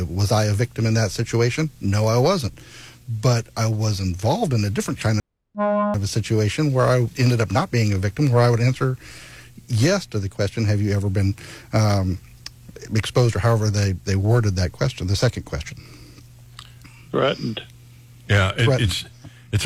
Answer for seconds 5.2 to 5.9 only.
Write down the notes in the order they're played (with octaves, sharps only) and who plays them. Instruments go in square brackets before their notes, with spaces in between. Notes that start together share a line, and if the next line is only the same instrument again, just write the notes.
[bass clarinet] G#3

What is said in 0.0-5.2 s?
Was I a victim in that situation? No, I wasn't. But I was involved in a different kind